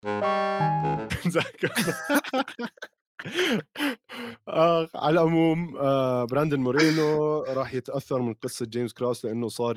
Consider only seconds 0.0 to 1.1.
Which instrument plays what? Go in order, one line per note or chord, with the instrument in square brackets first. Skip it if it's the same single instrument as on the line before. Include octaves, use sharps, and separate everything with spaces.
[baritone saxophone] G#2
[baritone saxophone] G3 [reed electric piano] D#5 C#6
[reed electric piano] D#3 G#5
[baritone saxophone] C#2
A2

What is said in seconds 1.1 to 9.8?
تنذكر آه على العموم آه براندن مورينو راح يتأثر من قصة جيمس كراوس لأنه صار